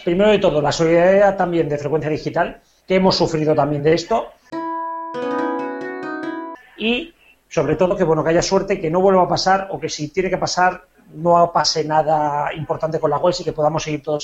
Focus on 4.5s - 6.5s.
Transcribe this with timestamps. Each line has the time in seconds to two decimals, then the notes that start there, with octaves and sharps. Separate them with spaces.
4.52 E4
5.14 B3
5.22 C#4
5.31 D#4
5.38 E4
5.59 F#4
5.81 F#4
6.03 D#4
6.23 E4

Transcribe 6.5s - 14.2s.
y sobre todo que bueno que haya suerte, que no vuelva a pasar, o que si tiene que pasar, no pase nada importante con la web y que podamos seguir todos